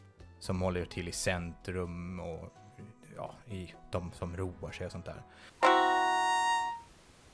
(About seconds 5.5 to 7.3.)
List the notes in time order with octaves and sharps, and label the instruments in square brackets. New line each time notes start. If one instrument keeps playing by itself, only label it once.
[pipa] C4 E4 F#4 [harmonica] A#5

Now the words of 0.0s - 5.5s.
som håller till i centrum och ja, i de som roar sig och sånt där.